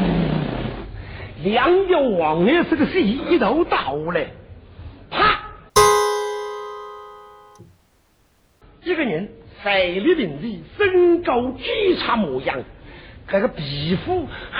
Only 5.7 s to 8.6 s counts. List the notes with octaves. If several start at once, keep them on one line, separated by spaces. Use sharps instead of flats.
G#4 B4 C5 C6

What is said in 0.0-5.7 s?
两条黄颜色的线一头打下来，啪，